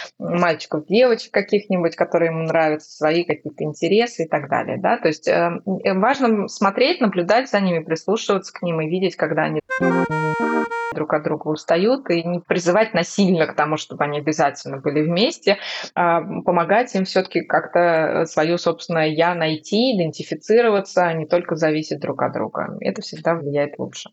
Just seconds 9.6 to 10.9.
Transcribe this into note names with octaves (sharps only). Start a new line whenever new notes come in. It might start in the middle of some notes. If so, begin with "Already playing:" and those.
C5
F3 C4 G4 C5
A#4
D#3 A#4
A#3 D#4 G4
A#4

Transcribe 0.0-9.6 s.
мальчиков, девочек каких-нибудь, которые ему нравятся, свои какие-то интересы и так далее. Да? То есть э, важно смотреть, наблюдать за ними, прислушиваться к ним и видеть, когда они